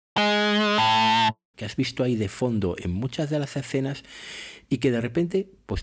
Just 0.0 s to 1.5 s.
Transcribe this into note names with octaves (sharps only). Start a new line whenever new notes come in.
G#3
A2